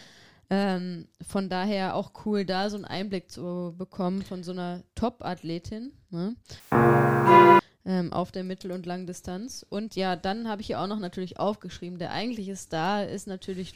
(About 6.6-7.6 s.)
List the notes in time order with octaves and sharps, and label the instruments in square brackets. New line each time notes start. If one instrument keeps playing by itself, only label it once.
[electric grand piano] C#2 A#2
[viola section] G3 F4 B4 [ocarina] B5